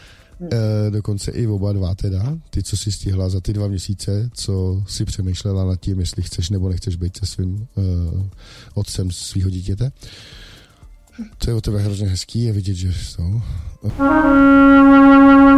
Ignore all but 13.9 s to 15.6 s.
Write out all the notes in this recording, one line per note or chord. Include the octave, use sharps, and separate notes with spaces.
C#4
D#4
C#4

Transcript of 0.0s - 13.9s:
Hm. E, dokonce i oba dva teda, ty, co si stihla za ty dva měsíce, co si přemýšlela nad tím, jestli chceš nebo nechceš být se svým uh, otcem svého dítěte. To je o tebe hrozně hezký, je vidět, že uh,